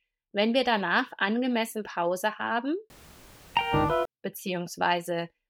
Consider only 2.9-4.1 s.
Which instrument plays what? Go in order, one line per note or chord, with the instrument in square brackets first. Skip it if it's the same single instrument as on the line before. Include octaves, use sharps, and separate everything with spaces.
[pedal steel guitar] A#4 G5 A#5
[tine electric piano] G1 C#2 D#3 [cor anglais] D4
[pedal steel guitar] F4 [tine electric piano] B4 [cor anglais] E5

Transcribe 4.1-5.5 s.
beziehungsweise